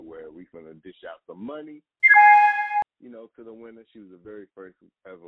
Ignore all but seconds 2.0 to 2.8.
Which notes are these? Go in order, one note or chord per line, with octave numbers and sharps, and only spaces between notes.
C7
G#6
G#5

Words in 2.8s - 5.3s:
you know, to the winner. She was the very first ever